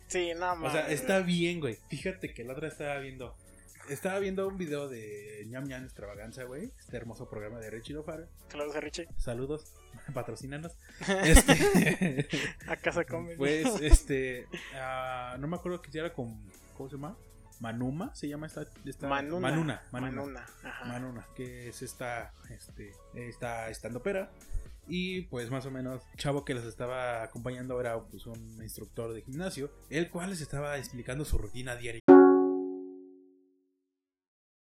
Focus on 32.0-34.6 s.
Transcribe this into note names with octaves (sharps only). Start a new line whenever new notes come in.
C#4 F#4